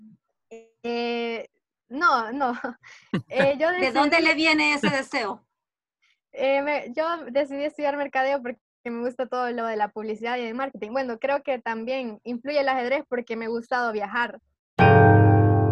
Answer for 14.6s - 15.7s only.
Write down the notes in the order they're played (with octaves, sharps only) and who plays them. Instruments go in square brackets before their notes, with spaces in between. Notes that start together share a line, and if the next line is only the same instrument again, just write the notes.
[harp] F1 G#2 G5 A#5 D#7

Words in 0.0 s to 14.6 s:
Eh, no, no. Eh, ¿De dónde le viene ese deseo? Eh, yo decidí estudiar mercadeo porque me gusta todo lo de la publicidad y el marketing. Bueno, creo que también influye el ajedrez porque me ha gustado viajar.